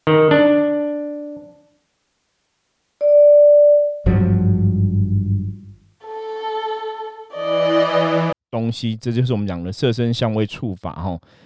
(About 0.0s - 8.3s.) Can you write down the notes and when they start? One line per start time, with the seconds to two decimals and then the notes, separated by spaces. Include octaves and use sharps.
0.07 D#3
0.31 D4
3.01 D5
4.06 G#1 G2 F3 F#3
6.06 A4
7.34 E3 D5 D#5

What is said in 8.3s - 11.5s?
东西，这就是我们讲的色身相位触法哈，